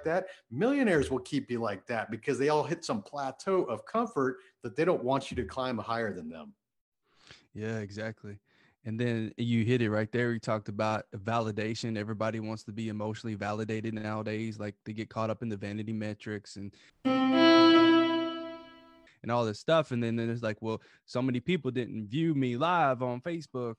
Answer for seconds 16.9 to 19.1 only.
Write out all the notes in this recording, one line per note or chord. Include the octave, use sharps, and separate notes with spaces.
C4
E4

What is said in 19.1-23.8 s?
and all this stuff. And then, then it's like, well, so many people didn't view me live on Facebook